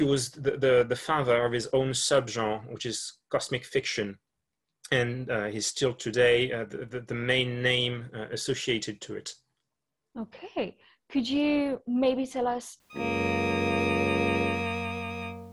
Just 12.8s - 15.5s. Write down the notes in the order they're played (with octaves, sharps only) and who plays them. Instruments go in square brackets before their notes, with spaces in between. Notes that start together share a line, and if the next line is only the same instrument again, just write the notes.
[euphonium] C#2 [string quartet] F#2 A#3 D#6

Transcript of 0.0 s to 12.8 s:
was the, the, the, father of his own subgenre, which is cosmic fiction. And uh, he's still today uh, the, the, the, main name uh, associated to it. Okay. Could you maybe tell us